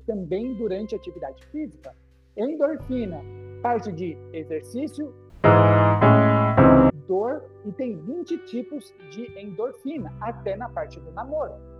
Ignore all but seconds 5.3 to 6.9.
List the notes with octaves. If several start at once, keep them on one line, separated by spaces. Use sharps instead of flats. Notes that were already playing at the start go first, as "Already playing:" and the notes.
G#2 E3 G#3
A2 G#3 C#4
C#2 C3 E3 C4 D#4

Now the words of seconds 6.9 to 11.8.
dor e tem 20 tipos de endorfina, até na parte do namoro.